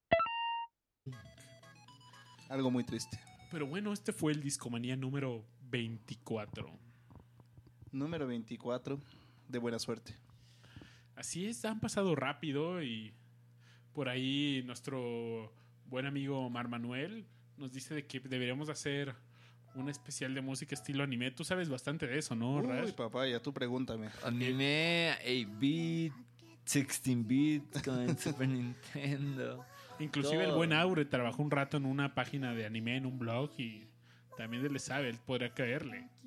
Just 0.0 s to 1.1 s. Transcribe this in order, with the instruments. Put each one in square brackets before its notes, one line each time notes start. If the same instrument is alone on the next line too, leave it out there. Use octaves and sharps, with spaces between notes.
[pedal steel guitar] E5
E6
A#5